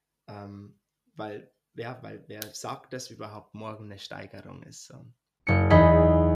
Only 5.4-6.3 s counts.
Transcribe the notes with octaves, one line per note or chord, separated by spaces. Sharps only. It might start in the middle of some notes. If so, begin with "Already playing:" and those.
F#1 C#7
E2 D#4 G#4 D#5 B5 A#6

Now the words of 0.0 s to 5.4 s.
Ähm, weil, ja, weil wer sagt, dass überhaupt morgen eine Steigerung ist?